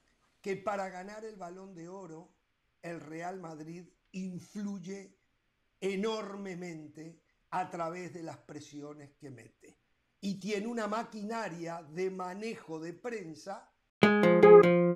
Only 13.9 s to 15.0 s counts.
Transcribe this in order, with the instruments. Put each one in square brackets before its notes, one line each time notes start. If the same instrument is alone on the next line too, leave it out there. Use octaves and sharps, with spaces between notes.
[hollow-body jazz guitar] G#3
F3
[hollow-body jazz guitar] F3 [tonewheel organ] G#4
[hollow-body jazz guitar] F3